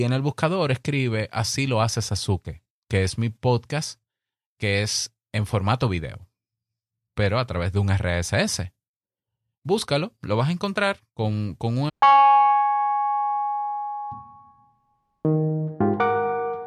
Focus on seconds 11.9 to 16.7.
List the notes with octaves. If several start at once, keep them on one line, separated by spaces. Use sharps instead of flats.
G#5 C#6
D#3
G#2 F4 G4
A#4 F#5 D6